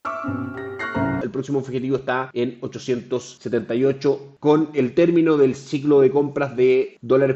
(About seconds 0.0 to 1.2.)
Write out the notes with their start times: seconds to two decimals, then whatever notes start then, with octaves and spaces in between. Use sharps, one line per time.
0.05 E5 C#6 D6 E6 F6
0.24 B2 C4 C#4
0.54 G4 A#6
0.79 C#6 F6 F#6 A#6 C7
0.94 C2 F#2 A2 C#4 C5 A#5